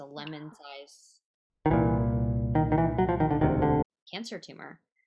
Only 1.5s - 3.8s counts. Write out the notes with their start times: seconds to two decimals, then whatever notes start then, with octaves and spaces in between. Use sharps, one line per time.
1.66 D#3
1.70 C2 A#2 E3
2.55 D#3
2.72 D#3
2.78 E3
2.98 F#3
3.09 F3
3.20 D#3
3.31 D3
3.41 E1 D2 C3 D#3
3.62 D3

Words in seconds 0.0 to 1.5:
a lemon size